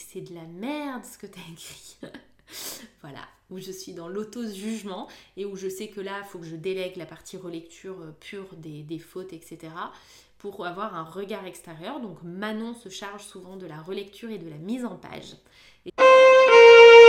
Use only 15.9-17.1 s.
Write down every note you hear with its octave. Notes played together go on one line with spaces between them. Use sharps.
C5
A#4